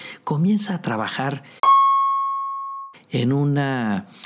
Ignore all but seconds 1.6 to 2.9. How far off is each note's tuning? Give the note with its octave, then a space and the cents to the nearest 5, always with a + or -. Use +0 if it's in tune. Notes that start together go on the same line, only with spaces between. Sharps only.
C#6 -25